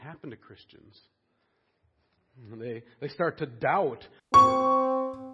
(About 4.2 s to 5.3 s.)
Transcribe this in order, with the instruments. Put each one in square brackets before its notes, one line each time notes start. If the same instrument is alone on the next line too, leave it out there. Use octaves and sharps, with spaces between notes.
[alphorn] C4 [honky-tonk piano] C#6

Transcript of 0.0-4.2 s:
happen to Christians. And they, they start to doubt